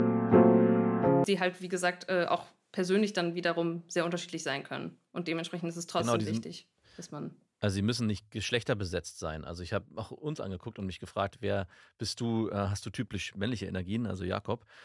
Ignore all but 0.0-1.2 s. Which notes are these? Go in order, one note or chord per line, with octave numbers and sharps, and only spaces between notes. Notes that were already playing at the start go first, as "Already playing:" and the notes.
Already playing: A#2 F#3 A3 C4
A#2 F#3 A3 C4 F4
C#3 F3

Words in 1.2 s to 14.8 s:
die halt, wie gesagt, äh, auch persönlich dann wiederum sehr unterschiedlich sein können. Und dementsprechend ist es trotzdem Genau, wichtig, dass man Also sie müssen nicht geschlechterbesetzt sein. Also ich habe auch uns angeguckt und mich gefragt, wer bist du, äh, hast du typisch männliche Energien, also Jakob,